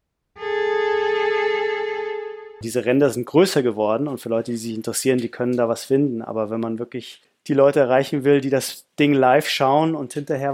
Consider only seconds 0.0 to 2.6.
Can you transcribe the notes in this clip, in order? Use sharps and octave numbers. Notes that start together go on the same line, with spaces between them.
G#4 A4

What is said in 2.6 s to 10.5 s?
Diese Ränder sind größer geworden und für Leute, die sich interessieren, die können da was finden. Aber wenn man wirklich die Leute erreichen will, die das Ding live schauen und hinterher